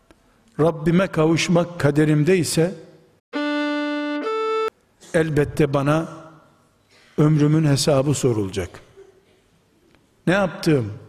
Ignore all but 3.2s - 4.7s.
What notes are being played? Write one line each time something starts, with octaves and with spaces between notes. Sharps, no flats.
D4
A4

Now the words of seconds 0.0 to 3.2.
Rabbime kavuşmak kaderimde ise